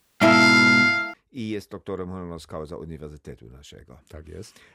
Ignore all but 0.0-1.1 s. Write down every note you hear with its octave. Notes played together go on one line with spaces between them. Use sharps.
G#2 B2 A#3 E4 A4 F5